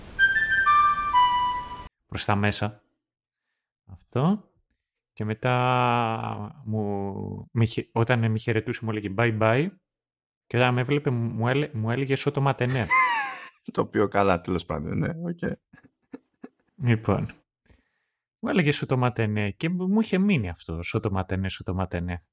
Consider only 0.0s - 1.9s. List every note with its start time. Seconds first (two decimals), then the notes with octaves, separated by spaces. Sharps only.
0.19 G6
0.35 A6
0.50 G6
0.66 D6
1.13 B5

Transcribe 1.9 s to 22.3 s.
προς τα μέσα. Αυτό. Και μετά μου, όταν με χαιρετούσε μου έλεγε bye bye και όταν με έβλεπε μου, έλε, μου έλεγε ちょっと待ってね. Το οποίο καλά τέλος πάντων, ναι, οκ. Λοιπόν, μου έλεγε ちょっと待ってね και μου είχε μείνει αυτό, ちょっと待ってね, ちょっと待ってね.